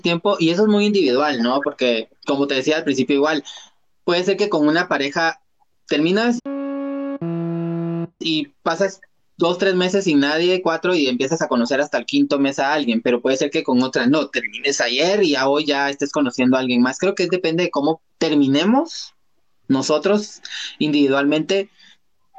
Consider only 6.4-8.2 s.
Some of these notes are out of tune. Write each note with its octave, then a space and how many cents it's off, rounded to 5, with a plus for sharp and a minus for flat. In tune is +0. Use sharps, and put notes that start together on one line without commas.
C#4 +5
E3 +35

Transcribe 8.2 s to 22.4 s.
y pasas dos, tres meses sin nadie, cuatro, y empiezas a conocer hasta el quinto mes a alguien, pero puede ser que con otra no, termines ayer y ya hoy ya estés conociendo a alguien más. Creo que depende de cómo terminemos nosotros individualmente